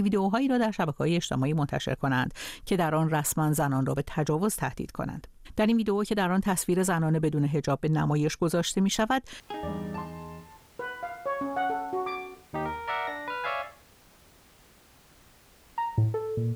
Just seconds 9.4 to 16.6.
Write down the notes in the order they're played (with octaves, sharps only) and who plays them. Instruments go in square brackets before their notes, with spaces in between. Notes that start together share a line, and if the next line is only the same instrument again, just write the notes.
[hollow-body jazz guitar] D#4 G#4
[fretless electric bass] E2 [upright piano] G2 D5
[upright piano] A5 C6
[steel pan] B4
F5
C#5
C#4
F#5
A4
F#4
D6
[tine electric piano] D#2 D#4 G4
A#4
A#4 D5 E5 F#5
D4 A#6
B4 F6
C#5 D5 E5 F5 G#5
[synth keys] A#5
A2
A4
A#2